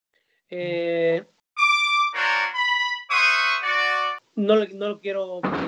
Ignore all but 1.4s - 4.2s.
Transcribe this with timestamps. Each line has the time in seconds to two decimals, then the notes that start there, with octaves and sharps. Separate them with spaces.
1.58 D6
2.14 A#3 D4 F#4 A#4 C5 C#5
2.55 B5
3.10 G#4 C5 E5 F#5 C#6 D#6
3.62 F#4 D5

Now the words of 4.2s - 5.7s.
no, no lo quiero,